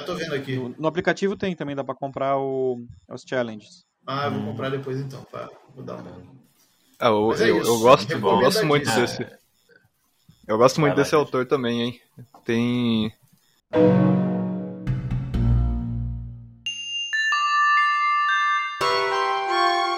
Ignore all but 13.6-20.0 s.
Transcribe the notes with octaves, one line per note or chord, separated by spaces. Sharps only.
A#2 C#3 F#3 D#4 B4 D#5
C3
C#4
A#1
F7
A6
D6
C7
G6
G4 B4 E5 A#5 C#6
G5 C6
F4 C#6